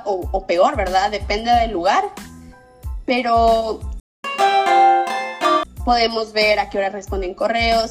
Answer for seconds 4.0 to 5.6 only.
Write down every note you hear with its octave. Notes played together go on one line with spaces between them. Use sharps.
C#5
G4 E5 F5 G5
F4 C5 G5
C5 A5
D#4 F4 D#5 D6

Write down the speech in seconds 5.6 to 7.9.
podemos ver a qué hora responden correos,